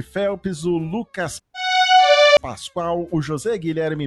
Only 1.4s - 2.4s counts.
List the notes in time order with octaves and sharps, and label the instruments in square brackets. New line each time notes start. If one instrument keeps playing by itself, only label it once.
[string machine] F#5
D5